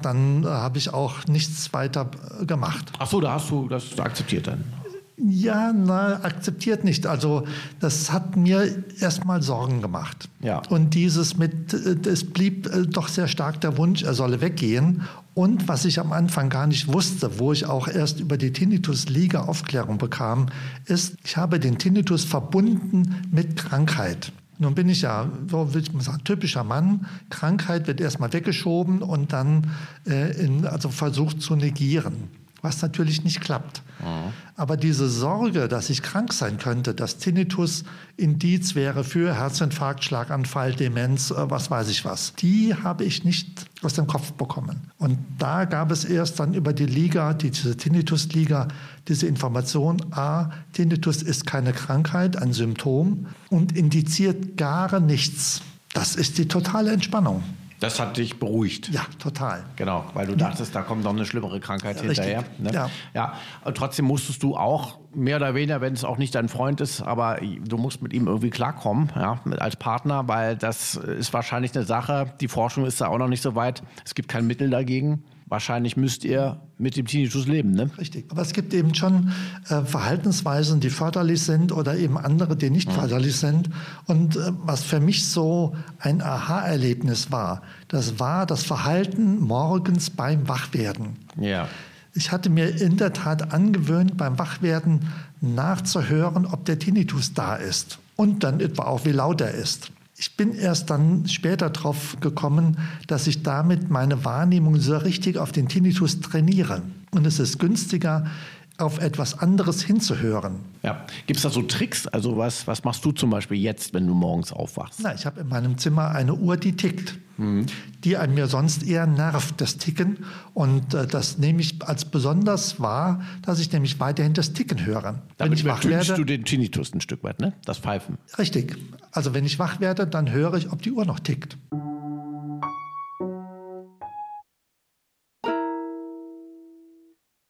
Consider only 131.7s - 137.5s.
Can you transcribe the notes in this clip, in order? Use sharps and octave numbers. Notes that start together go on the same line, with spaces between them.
D3
C#6
F#3
G#5
E4 A#4 A#5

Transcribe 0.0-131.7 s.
Dann äh, habe ich auch nichts weiter äh, gemacht. Ach so, da hast du das akzeptiert dann. Ja, na, akzeptiert nicht. Also das hat mir erstmal Sorgen gemacht. Ja. Und dieses mit, äh, es blieb äh, doch sehr stark der Wunsch, er solle weggehen. Und was ich am Anfang gar nicht wusste, wo ich auch erst über die Tinnitus-Liga Aufklärung bekam, ist, ich habe den Tinnitus verbunden mit Krankheit. Nun bin ich ja, so will ich mal sagen, typischer Mann. Krankheit wird erstmal weggeschoben und dann äh, in, also versucht zu negieren, was natürlich nicht klappt. Mhm. Aber diese Sorge, dass ich krank sein könnte, dass Tinnitus Indiz wäre für Herzinfarkt, Schlaganfall, Demenz, äh, was weiß ich was, die habe ich nicht aus dem Kopf bekommen. Und da gab es erst dann über die Liga, diese Tinnitus-Liga, diese Information, a, Tinnitus ist keine Krankheit, ein Symptom und indiziert gar nichts. Das ist die totale Entspannung. Das hat dich beruhigt. Ja, total. Genau, weil du dachtest, da kommt noch eine schlimmere Krankheit Richtig. hinterher. Ne? Ja. ja. Und trotzdem musstest du auch mehr oder weniger, wenn es auch nicht dein Freund ist, aber du musst mit ihm irgendwie klarkommen, ja, mit, als Partner, weil das ist wahrscheinlich eine Sache. Die Forschung ist da auch noch nicht so weit. Es gibt kein Mittel dagegen. Wahrscheinlich müsst ihr mit dem Tinnitus leben, ne? Richtig. Aber es gibt eben schon äh, Verhaltensweisen, die förderlich sind oder eben andere, die nicht förderlich sind. Und äh, was für mich so ein Aha-Erlebnis war, das war das Verhalten morgens beim Wachwerden. Ja. Ich hatte mir in der Tat angewöhnt, beim Wachwerden nachzuhören, ob der Tinnitus da ist und dann etwa auch, wie laut er ist. Ich bin erst dann später drauf gekommen, dass ich damit meine Wahrnehmung so richtig auf den Tinnitus trainiere. Und es ist günstiger, auf etwas anderes hinzuhören. ja. Gibt es da so Tricks? Also was, was machst du zum Beispiel jetzt, wenn du morgens aufwachst? Na, ich habe in meinem Zimmer eine Uhr, die tickt, die an mir sonst eher nervt, das Ticken. Und äh, das nehme ich als besonders wahr, dass ich nämlich weiterhin das Ticken höre. wenn Damit ich wach übertünchst werde, du den Tinnitus ein Stück weit, ne? Das Pfeifen. richtig. Also wenn ich wach werde, dann höre ich, ob die Uhr noch tickt.